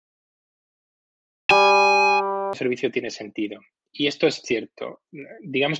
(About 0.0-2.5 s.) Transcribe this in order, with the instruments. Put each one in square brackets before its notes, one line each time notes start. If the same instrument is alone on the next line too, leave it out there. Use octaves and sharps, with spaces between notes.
[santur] G3 [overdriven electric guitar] G#5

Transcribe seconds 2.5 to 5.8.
o servicio tiene sentido. Y esto es cierto. Digamos